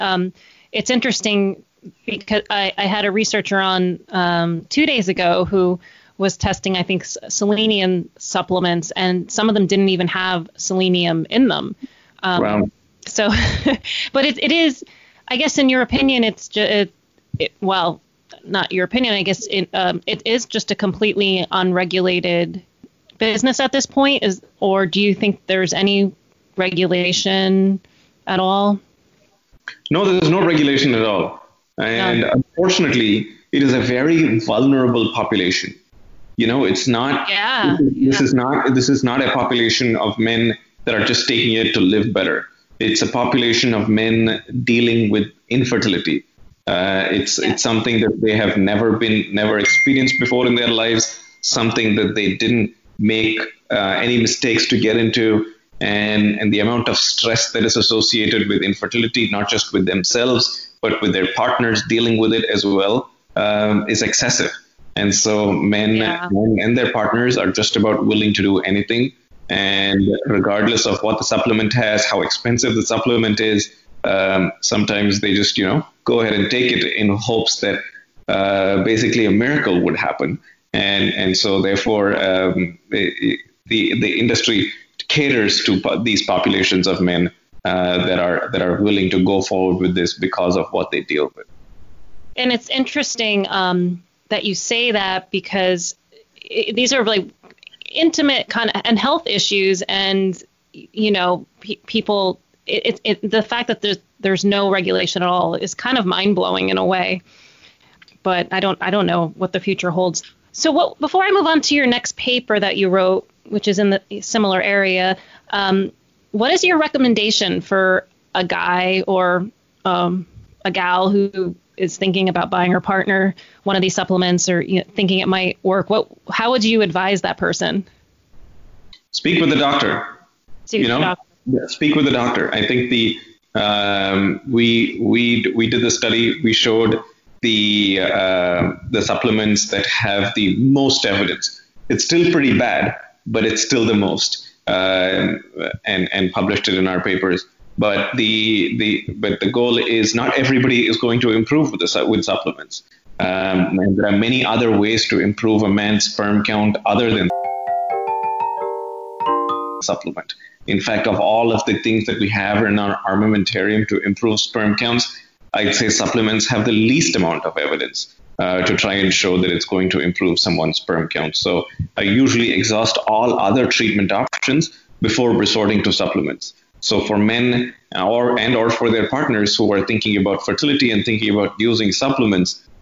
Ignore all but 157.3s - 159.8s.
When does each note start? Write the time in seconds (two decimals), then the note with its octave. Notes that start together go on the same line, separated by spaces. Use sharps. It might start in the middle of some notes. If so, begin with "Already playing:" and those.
Already playing: G4 C5 F5 G5 A5
157.44 G5
157.67 F5
157.90 G4 A#4 D5 G5
158.07 A5
158.23 A5
158.40 A#5
158.57 G4 A#4 D5
159.20 A#5
159.26 D4 F4 A#4 D5 C6
159.49 D#6